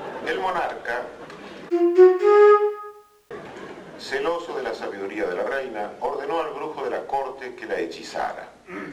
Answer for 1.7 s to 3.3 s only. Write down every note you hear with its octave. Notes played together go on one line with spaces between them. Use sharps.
F4
F#4
G#4